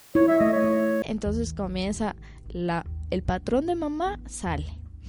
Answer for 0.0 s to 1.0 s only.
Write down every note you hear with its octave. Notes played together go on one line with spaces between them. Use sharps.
E4 C#5
E5
A3 D#5
C#5
E4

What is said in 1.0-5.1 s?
Entonces comienza la, el patrón de mamá, sale.